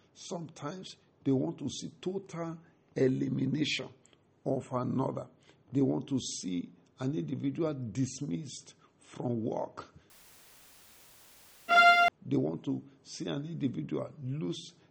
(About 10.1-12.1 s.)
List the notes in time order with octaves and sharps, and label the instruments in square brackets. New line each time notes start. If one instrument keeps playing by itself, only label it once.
[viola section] F5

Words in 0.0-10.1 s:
Sometimes they want to see total elimination of another. They want to see an individual dismissed from work.